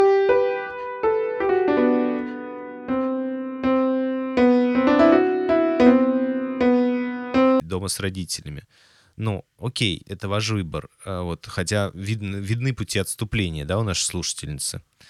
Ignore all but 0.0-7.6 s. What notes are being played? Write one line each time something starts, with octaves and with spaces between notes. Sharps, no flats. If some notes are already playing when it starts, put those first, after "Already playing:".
Already playing: G4
B4
A4
G4
F#4
D4
B3
C4
C4
B3
C4
D4
E4
F#4
E4
B3
C4
B3
C4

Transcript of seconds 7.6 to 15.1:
дома с родителями. Ну, окей, это ваш выбор. А, Вот, хотя видны, видны пути отступления, да, у нашей слушательницы.